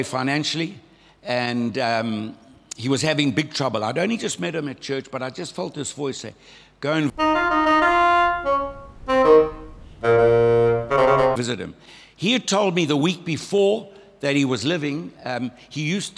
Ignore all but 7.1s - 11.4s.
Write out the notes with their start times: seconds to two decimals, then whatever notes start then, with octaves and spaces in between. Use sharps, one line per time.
7.19 D#4
7.35 F4
7.50 D#4
7.66 D#4
7.82 F4
8.45 C#4
9.08 C4
9.24 D#3
10.03 A#2
10.18 A#2
10.90 C#3
10.97 C3
11.07 C#3
11.17 C3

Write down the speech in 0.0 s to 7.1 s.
financially, and um, he was having big trouble. I'd only just met him at church, but I just felt this voice say, Go and